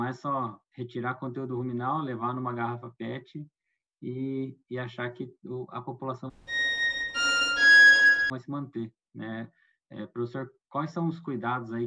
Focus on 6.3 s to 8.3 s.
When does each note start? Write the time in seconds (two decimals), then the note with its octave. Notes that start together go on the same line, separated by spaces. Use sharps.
6.50 A#6
7.16 F6
7.59 G#6